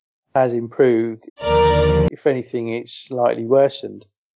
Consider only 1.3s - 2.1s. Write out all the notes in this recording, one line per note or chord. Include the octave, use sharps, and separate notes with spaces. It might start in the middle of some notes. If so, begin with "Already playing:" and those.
D#2 D3 F3 A#4 D5